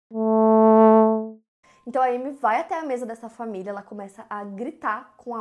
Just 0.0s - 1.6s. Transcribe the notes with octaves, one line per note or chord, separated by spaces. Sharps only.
A3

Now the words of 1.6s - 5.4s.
Então a Amy vai até a mesa dessa família, ela começa a gritar com a